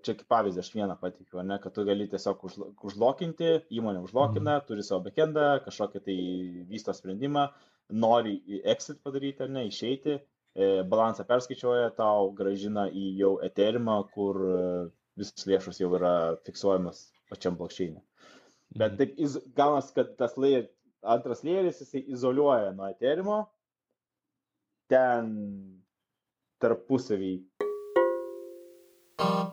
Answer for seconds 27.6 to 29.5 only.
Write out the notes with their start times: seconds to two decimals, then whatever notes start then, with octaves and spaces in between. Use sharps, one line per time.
27.61 G#4
27.96 F4 G4 C5
29.19 D#3 F3 G3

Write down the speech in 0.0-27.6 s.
Čia kaip pavyzdį aš vieną patikiu, ne, kad tu gali tiesiog užlokinti, įmonė užlokina, mm. turi savo backendą, kažkokį tai vysto sprendimą, nori exit padaryti ar ne, išeiti, E, balansą perskaičiuoja, tau gražina į jau eterimą, kur e, visos lėšos jau yra fiksuojamas pačiam blokčiai. Bet mhm. taip gaunas, kad tas layer, antras layeris jisai izoliuoja nuo eterimo, ten tarpusavį,